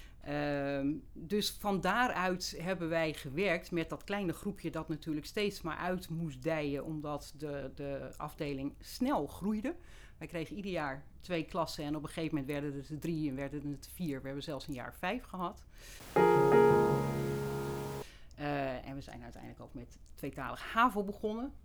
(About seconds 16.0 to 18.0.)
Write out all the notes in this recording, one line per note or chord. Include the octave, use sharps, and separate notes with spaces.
F3 G#4 A#4
C#3
A#3 G#4 A#4
C#2
C#3